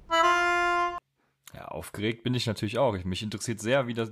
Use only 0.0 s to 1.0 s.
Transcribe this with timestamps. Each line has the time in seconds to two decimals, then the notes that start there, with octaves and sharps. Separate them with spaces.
0.12 E4
0.23 F4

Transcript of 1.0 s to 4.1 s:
Ja, aufgeregt bin ich natürlich auch. Mich interessiert sehr, wie das,